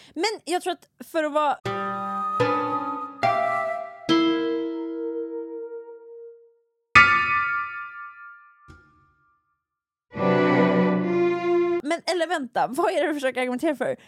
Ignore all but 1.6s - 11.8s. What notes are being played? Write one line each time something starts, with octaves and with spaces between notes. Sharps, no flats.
G3 D#6
C#4 D4 B4
G4 E5 F5 D6
E4 A#4 C6
D6 F6 A6 B6 C#7 D#7
C3 F#3 D4 B4
F4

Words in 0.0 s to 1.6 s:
Men jag tror att för att vara...